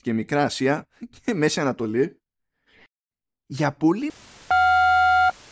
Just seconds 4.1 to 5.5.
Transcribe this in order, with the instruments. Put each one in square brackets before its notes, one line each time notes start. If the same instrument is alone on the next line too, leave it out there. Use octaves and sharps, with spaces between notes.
[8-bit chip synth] F#5 F6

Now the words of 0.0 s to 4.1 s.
και Μικρά Ασία και Μέση Ανατολή για πολύ